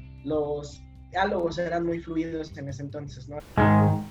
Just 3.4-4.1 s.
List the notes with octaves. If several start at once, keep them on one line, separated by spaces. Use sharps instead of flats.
G#2 D#3 G#3